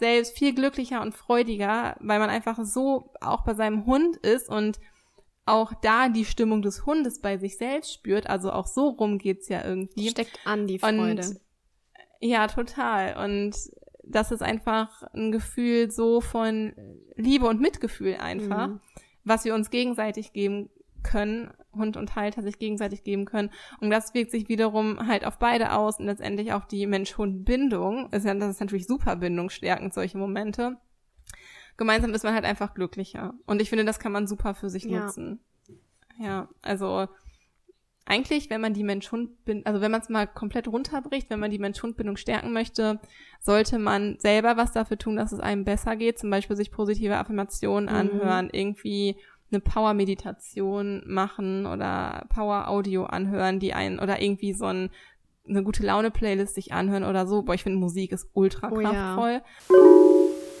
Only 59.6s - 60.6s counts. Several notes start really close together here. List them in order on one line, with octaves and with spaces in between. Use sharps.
F#4 C#5 G#4 D#4 F4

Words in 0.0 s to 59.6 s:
selbst viel glücklicher und freudiger, weil man einfach so auch bei seinem Hund ist und auch da die Stimmung des Hundes bei sich selbst spürt. Also auch so rum geht's ja irgendwie. Steckt an die Freude. Und, ja, total. Und das ist einfach ein Gefühl so von Liebe und Mitgefühl einfach, mhm. was wir uns gegenseitig geben können, Hund und Halter sich gegenseitig geben können. Und das wirkt sich wiederum halt auf beide aus und letztendlich auf die Mensch-Hund-Bindung. Das ist natürlich super bindungsstärkend, solche Momente. Gemeinsam ist man halt einfach glücklicher. Und ich finde, das kann man super für sich ja. nutzen. Ja, also eigentlich, wenn man die Mensch-Hund-Bindung, also wenn man es mal komplett runterbricht, wenn man die Mensch-Hund-Bindung stärken möchte, sollte man selber was dafür tun, dass es einem besser geht. Zum Beispiel sich positive Affirmationen mhm. anhören, irgendwie eine Power-Meditation machen oder Power-Audio anhören, die einen oder irgendwie so ein eine gute Laune-Playlist sich anhören oder so. Boah, ich finde Musik ist ultra kraftvoll, oh ja.